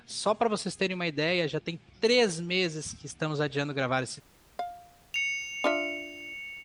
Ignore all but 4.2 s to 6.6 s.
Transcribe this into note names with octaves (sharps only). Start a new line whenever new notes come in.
F5
C#7 F7
D4 F4 E5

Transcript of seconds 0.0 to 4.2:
Só para vocês terem uma ideia, já tem três meses que estamos adiando gravar esse